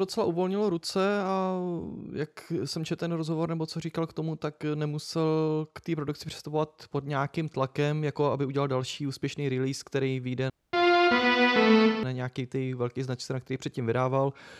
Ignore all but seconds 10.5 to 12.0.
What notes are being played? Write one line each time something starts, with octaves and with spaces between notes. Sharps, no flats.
F4
B3
A3